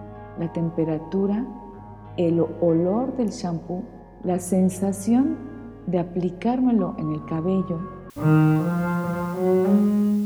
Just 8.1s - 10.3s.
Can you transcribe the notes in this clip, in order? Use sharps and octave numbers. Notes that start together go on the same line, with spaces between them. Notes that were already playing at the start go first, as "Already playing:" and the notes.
D#3
F3
F3
F#3
G#3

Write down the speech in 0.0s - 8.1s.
la temperatura, el olor del shampoo la sensación de aplicármelo en el cabello,